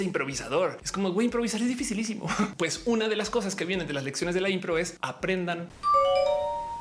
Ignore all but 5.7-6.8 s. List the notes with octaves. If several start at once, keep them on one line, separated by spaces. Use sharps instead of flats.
D6
C#5
F#5
D5
A#5